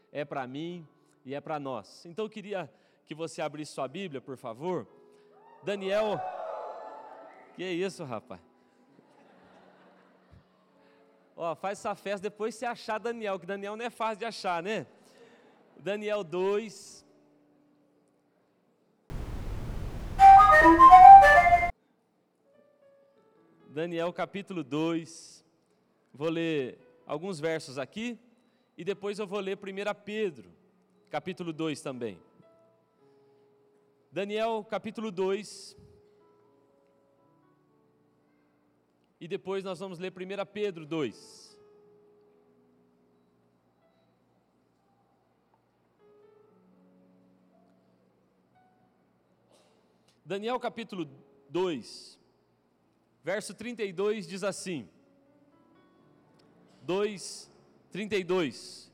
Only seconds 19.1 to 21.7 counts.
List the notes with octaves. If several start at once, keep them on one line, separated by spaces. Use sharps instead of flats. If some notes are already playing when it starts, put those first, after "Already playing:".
G5
D#6
D#5
E4
C6
F#5
G5
D5
F5
F5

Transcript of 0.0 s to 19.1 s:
é para mim e é para nós. Então eu queria que você abrisse sua Bíblia, por favor. Daniel, que é isso, rapaz? Ó, faz essa festa depois você achar Daniel, que Daniel não é fácil de achar, né? Daniel 2.